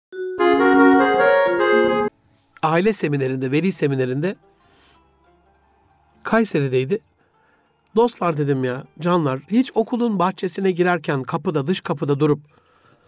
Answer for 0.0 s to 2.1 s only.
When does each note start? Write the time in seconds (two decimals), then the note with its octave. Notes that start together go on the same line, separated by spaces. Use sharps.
0.12 F#4
0.39 C#4 F4 G#4
0.59 F#4 A#4
0.66 C#4
0.79 F#4 A#4
0.93 F#5
0.99 G#4 C5
1.18 A#4 C5 C#5
1.46 F4
1.59 G#4 C5
1.72 A#3
1.88 G#4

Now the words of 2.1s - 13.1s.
aile seminerinde, veli seminerinde Kayseri'deydi. Dostlar dedim ya, canlar, hiç okulun bahçesine girerken kapıda, dış kapıda durup